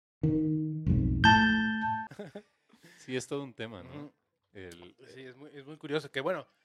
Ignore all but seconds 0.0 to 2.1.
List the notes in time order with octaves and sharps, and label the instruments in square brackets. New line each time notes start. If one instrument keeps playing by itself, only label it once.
[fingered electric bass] D#3
B1 F2 G#2
[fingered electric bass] A2 [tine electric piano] A5 G6